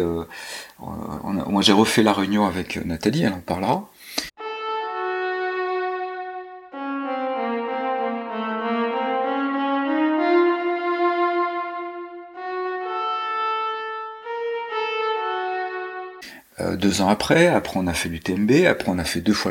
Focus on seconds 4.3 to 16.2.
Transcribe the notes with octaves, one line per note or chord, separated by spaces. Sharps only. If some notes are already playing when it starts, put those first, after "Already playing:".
A4
F#4
C#4
C4
A#3
C4
A#3
A3
A#3
C4
C#4
C#4
D#4
F4
F4
F#4
A4
A#4
A4
F#4